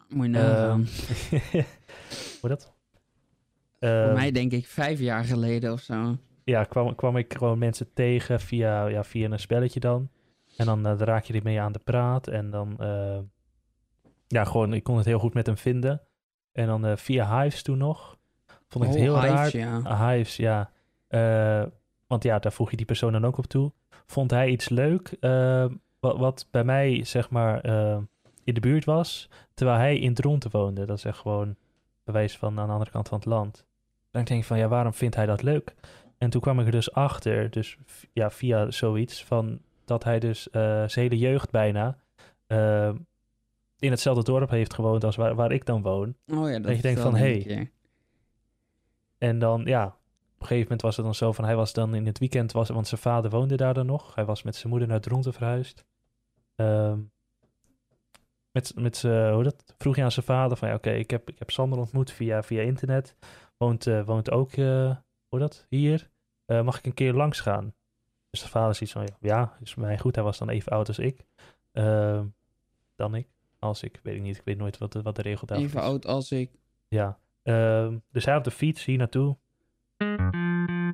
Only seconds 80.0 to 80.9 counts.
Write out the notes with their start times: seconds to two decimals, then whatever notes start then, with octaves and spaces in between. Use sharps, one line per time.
80.01 G#3
80.19 F#2
80.34 F3
80.69 F3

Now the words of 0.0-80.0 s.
Moet je. Ehm, hoe dat? Voor Ehm, mij denk ik vijf jaar geleden of zo. ja, kwam, kwam ik gewoon mensen tegen via, ja, via een spelletje dan. En dan raak je ermee aan de praat. En dan, ja, gewoon, ik kon het heel goed met hem vinden. En dan eh, via Hives toen nog. Vond ik het Oh, heel Hives, raar. ja. Ah, Hives, ja. Eh, want ja, daar voeg je die persoon dan ook op toe. Vond hij iets leuk, eh, wat, wat bij mij, zeg maar, in de buurt was, terwijl hij in Dronten woonde. Dat is echt gewoon bewijs van aan de andere kant van het land. Dan denk ik van, ja, waarom vindt hij dat leuk? En toen kwam ik er dus achter, dus ja, via zoiets, van dat hij dus zijn hele jeugd bijna, in hetzelfde dorp heeft gewoond als waar, waar ik dan woon. Oh ja, dat, Dat je denkt van, je hey. En dan, ja, op een gegeven moment was het dan zo van... Hij was dan in het weekend, was, want zijn vader woonde daar dan nog. Hij was met zijn moeder naar Dronten verhuisd. Ehm, met, met z'n- hoe dat, vroeg hij aan zijn vader van... Ja, oké, ik, heb, ik heb Sander ontmoet via, via internet. Woont, eh, woont ook, eh, hoe dat, hier. Eh, mag ik een keer langs gaan? Dus de vader ziet van, ja, is mij goed. Hij was dan even oud als ik. Ehm, dan ik. Als ik, weet ik niet. Ik weet nooit wat de, wat de regel daarvoor Even is. oud als ik. Ja. Ehm, dus hij op de fiets hier naartoe.